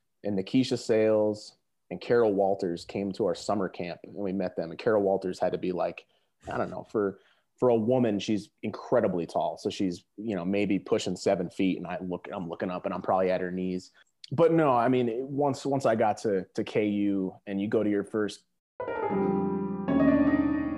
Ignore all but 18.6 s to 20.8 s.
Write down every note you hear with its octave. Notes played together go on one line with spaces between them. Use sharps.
B4
A#4
A4
G#4
F2 D3 F3 G3 G#3 G4
D#2 D3 F#3 A3 C#4 C#5
D#5
D4 D5
D#4 D#5